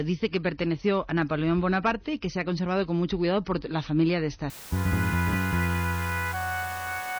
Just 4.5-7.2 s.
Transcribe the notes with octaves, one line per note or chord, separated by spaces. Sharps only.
F#2 F4 G#4 B4
F#2
F2 G#2
F2
G#2
F#2
F2
B3 D4 F#4 C#5 F#5